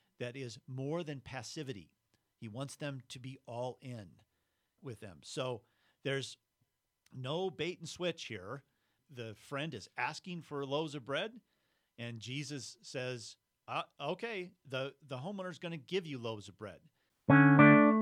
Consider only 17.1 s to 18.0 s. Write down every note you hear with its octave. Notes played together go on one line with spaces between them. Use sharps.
D3 C#4
A3 D4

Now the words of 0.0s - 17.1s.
that is more than passivity. He wants them to be all in with them. So there's no bait and switch here. The friend is asking for loaves of bread, and Jesus says, uh, "Okay, the the homeowner's going to give you loaves of bread."